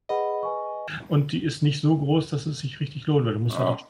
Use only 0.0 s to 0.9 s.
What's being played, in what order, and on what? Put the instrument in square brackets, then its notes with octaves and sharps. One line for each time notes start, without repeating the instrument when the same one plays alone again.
[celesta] G#4 B4 F#5 B5 [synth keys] D#5
[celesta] B4 G#5 C#6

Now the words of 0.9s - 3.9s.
und die ist nicht so groß, dass es sich richtig lohnt, weil du musst halt